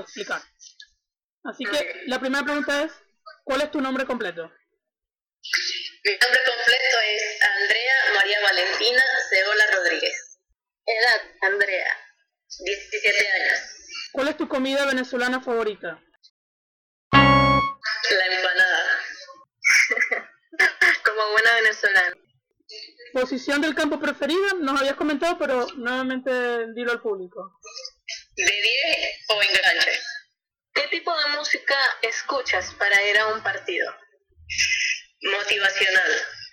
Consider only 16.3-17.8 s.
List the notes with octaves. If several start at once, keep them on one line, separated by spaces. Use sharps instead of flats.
C2 C#4 C#5 C#6